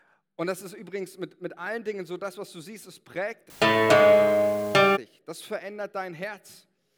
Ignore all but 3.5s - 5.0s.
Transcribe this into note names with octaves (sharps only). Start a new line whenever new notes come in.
A2 A3
G#2 G#3
G3